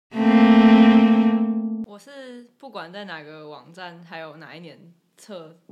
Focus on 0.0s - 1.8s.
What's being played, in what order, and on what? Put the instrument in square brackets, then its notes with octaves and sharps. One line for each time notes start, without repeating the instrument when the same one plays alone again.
[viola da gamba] A3 A#3 C4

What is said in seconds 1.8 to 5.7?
我是不管在哪个网站，还有哪一年测，